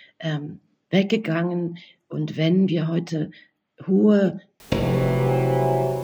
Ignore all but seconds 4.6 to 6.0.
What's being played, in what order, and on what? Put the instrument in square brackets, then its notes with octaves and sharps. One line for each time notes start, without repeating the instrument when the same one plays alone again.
[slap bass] F1 [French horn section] C3 E3 F#3